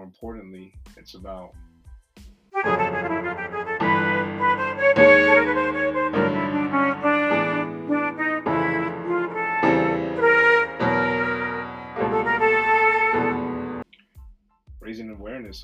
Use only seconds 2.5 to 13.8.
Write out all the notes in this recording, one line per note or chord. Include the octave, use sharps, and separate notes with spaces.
G4
G1 F2 C#3 F#3 G#4
A4
G#4
F4
E4
F4
G4
G#4
A4
G1 G2 E3 B4
B4
C5
C#5
D#2 D#3 G#3 C#5
A4
A#4
B4
C5
C#5
C5
A1 G2 D3 F#3 A#4
E4
D4
C#4
D4
A2 E3 G#3 B3
D4
D#4
F1 F2 C#3 E3 E4
F4
A#4
A4
E2 C#3 E3 G3 C4
B4
A#4
E2 B2 F#3 A#4
C#2 B2 G3 A#3 A4
A4
A#4
A4
F1 E2 B2 G#3 B3